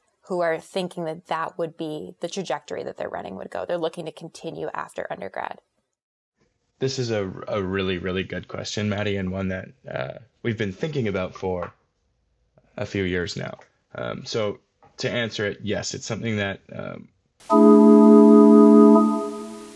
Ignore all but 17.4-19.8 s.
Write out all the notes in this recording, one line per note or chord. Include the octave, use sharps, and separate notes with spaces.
A3 D4 E4 G#4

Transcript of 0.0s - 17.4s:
who are thinking that that would be the trajectory that their running would go? They're looking to continue after undergrad. This is a, a really, really good question, Maddy, and one that uh, we've been thinking about for a few years now. Um, so to answer it, yes, it's something that um,